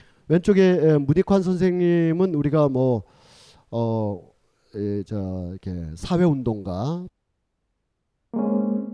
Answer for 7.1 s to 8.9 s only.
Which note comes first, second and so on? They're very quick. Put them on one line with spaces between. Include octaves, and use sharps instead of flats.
A#3 G#3 C#4 C4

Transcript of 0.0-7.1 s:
왼쪽에 문익환 선생님은 우리가 뭐 어, 에, 저 이렇게 사회 운동가,